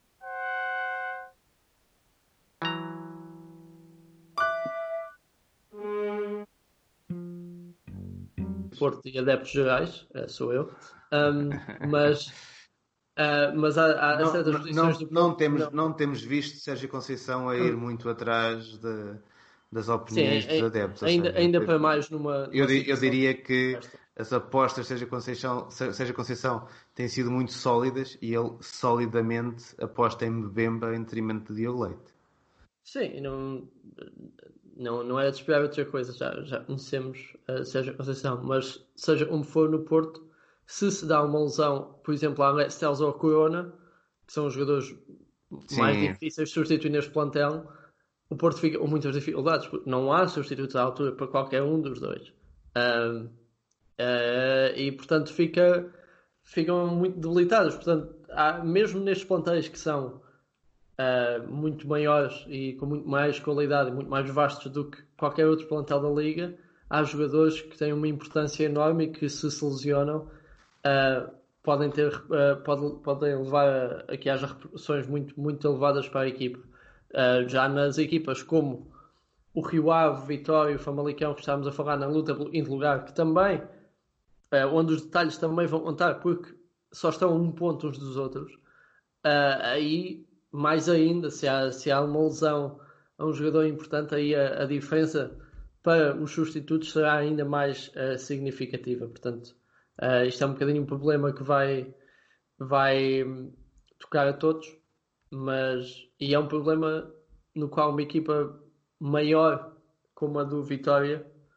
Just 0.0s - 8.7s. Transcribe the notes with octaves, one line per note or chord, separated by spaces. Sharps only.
C5 F#5
E3 F#3 A#5
E5 D6 F#6
G#3
F3
F#1
F2 F#3 G3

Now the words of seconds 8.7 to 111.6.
do Porto e adeptos gerais, sou eu. Um, mas Uh, mas há, há não, certas posições não, do... não, temos, não. não temos visto Sérgio Conceição a ir hum. muito atrás de, das opiniões Sim, dos adeptos. Ainda, seja, ainda para mais numa. Eu, eu diria que as apostas Sérgio Conceição, Sérgio Conceição têm sido muito sólidas e ele solidamente aposta em Mbemba em detrimento de Diogo Leite. Sim, não, não, não é de esperar outra coisa, já, já conhecemos a Sérgio Conceição, mas seja como for no Porto se se dá uma lesão, por exemplo, a Alex Telles ou a Corona, que são os jogadores Sim. mais difíceis de substituir neste plantel, o Porto fica com muitas dificuldades, porque não há substitutos à altura para qualquer um dos dois. uh, e portanto fica, ficam muito debilitados. Portanto, há, mesmo nestes plantéis que são uh, muito maiores e com muito mais qualidade e muito mais vastos do que qualquer outro plantel da Liga, há jogadores que têm uma importância enorme e que se lesionam uh, podem, ter, uh, pode, podem levar a, a, que haja repercussões muito, muito elevadas para a equipa. Uh, já nas equipas como o Rio Ave, Vitória e o Famalicão, que estávamos a falar na luta em lugar, que também, onde os detalhes também vão contar, porque só estão a um ponto uns dos outros, aí, mais ainda, se há, se há uma lesão a um jogador importante, aí a, a diferença para os substitutos será ainda mais significativa. Portanto, Uh, isto é um bocadinho um problema que vai, vai tocar a todos, mas e é um problema no qual uma equipa maior como a do Vitória,